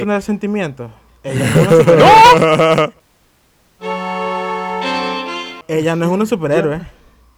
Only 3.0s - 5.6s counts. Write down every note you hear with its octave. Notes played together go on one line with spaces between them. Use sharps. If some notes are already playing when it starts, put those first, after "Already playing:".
F#3 A4 C#5
C4 D4
F4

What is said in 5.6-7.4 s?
Ella no es una superhéroe.